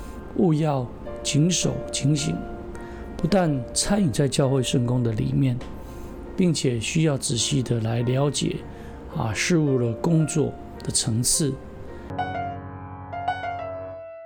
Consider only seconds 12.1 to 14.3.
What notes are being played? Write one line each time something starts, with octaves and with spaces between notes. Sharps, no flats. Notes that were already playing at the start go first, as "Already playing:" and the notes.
Already playing: G#1 F#2 C#3
F#5
F5
F5
F#5
F5
E5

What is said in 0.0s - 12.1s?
务要谨守警醒，不但参与在教会圣工的里面，并且需要仔细的来了解啊事物的工作的层次，